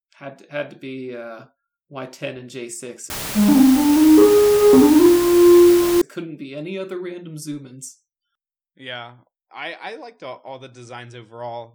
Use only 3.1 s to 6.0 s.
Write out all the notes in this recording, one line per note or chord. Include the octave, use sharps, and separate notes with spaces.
G#3
D4
C4
D4
D#4
G#4
G#4
C4
D4
D#4
F4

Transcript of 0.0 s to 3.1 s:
Had to, had to be uh, Y10 and J6.